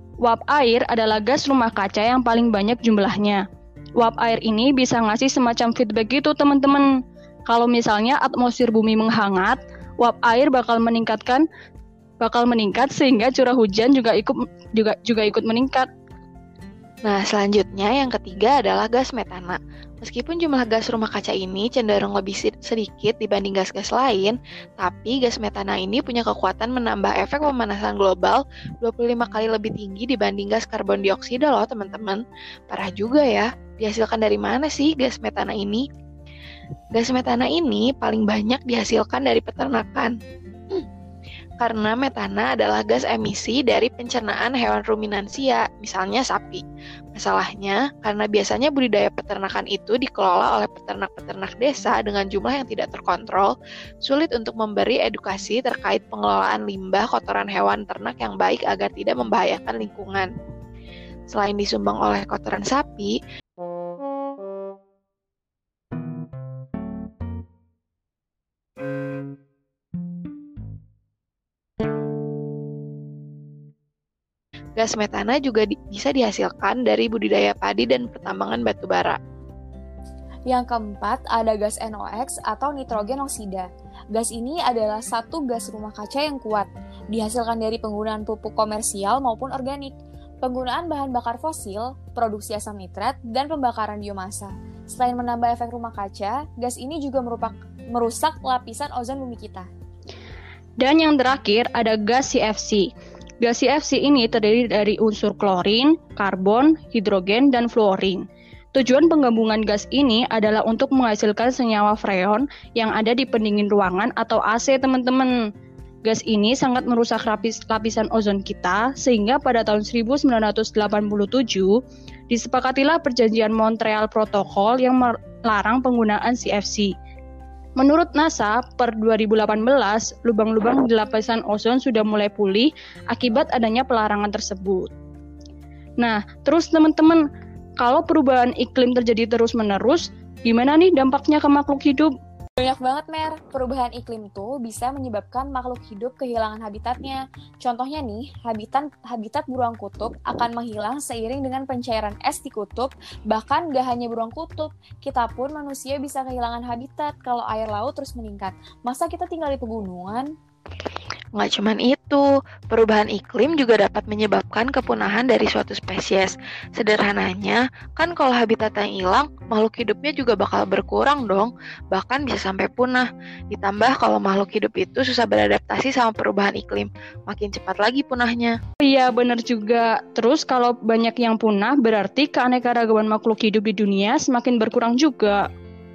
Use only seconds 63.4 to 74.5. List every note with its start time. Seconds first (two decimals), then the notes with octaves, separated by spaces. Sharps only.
63.59 F3
63.99 C#4
64.38 G3
65.91 A#2 D#3 E3 B3
66.33 C3
66.74 D1 F#3 A3 C4
67.20 F2 A#3
68.78 C#3 C5
69.94 F3
70.25 D4
70.57 G#1
71.80 D3 A3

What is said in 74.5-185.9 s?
gas metana juga di bisa dihasilkan dari budidaya padi dan pertambangan batu bara. Yang keempat, ada gas NOx atau nitrogen oksida. Gas ini adalah satu gas rumah kaca yang kuat, dihasilkan dari penggunaan pupuk komersial maupun organik, penggunaan bahan bakar fosil, produksi asam nitrat, dan pembakaran biomasa. Selain menambah efek rumah kaca, gas ini juga merusak lapisan ozon bumi kita. Dan yang terakhir ada gas CFC. Gas CFC ini terdiri dari unsur klorin, karbon, hidrogen, dan fluorin. Tujuan penggabungan gas ini adalah untuk menghasilkan senyawa freon yang ada di pendingin ruangan atau AC, teman-teman. Gas ini sangat merusak lapis, lapisan ozon kita, sehingga pada tahun 1987 disepakatilah perjanjian Montreal Protocol yang melarang penggunaan CFC. Menurut NASA, per 2018, lubang-lubang di lapisan ozon sudah mulai pulih akibat adanya pelarangan tersebut. Nah, terus teman-teman, kalau perubahan iklim terjadi terus-menerus, gimana nih dampaknya ke makhluk hidup? Banyak banget, Mer. Perubahan iklim tuh bisa menyebabkan makhluk hidup kehilangan habitatnya. Contohnya nih, habitat habitat beruang kutub akan menghilang seiring dengan pencairan es di kutub. Bahkan gak hanya beruang kutub, kita pun manusia bisa kehilangan habitat kalau air laut terus meningkat. Masa kita tinggal di pegunungan? Nggak cuman itu, perubahan iklim juga dapat menyebabkan kepunahan dari suatu spesies. Sederhananya, kan kalau habitatnya hilang, makhluk hidupnya juga bakal berkurang dong, bahkan bisa sampai punah. Ditambah kalau makhluk hidup itu susah beradaptasi sama perubahan iklim, makin cepat lagi punahnya. Iya, benar juga. Terus kalau banyak yang punah, berarti keanekaragaman makhluk hidup di dunia semakin berkurang juga.